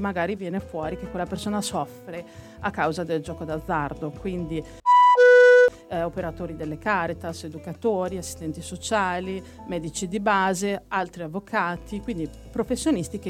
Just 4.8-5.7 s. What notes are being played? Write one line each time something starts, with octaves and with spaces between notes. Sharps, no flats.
B5
B4